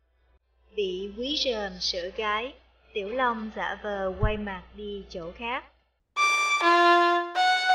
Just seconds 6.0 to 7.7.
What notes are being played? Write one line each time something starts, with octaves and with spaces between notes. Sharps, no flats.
D6
F4
F#5